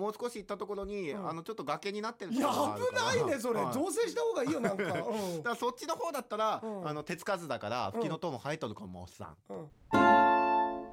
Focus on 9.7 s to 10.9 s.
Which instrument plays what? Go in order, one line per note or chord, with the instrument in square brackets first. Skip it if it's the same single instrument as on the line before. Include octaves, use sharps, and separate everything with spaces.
[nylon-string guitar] A3 C#4 F4 [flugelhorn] A5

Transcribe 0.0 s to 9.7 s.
もう少し行ったところに、うん。あのちょっと崖になってるいや危ないねそれ。はい造成した方がいいよなんか、う んだからそっちの方だったら、うん。あの手つかずだから吹きの塔も生えとるかもおっさん、うん。